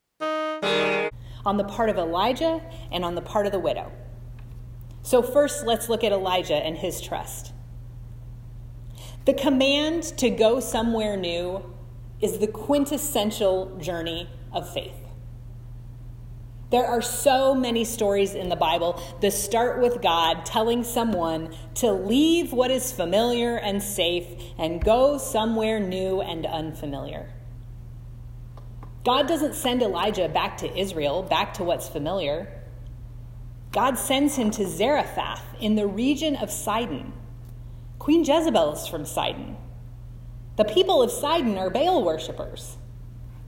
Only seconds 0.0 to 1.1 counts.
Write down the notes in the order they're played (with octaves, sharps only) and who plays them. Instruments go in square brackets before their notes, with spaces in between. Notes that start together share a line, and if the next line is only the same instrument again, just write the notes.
[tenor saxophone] D#4
[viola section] D#3 [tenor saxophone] G3 [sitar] G#3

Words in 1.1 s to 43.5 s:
on the part of Elijah and on the part of the widow. So, first, let's look at Elijah and his trust. The command to go somewhere new is the quintessential journey of faith. There are so many stories in the Bible that start with God telling someone to leave what is familiar and safe and go somewhere new and unfamiliar. God doesn't send Elijah back to Israel, back to what's familiar. God sends him to Zarephath in the region of Sidon. Queen Jezebel is from Sidon. The people of Sidon are Baal worshippers.